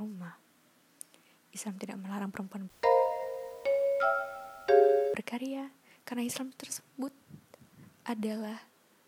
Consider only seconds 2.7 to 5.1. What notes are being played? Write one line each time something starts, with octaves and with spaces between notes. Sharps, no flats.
A#4 C5 D#5 F5 A#5 B5
C#5
E5 G5 E6 F6
G4 G#4 C#5 F5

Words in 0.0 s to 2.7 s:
rumah. Islam tidak melarang perempuan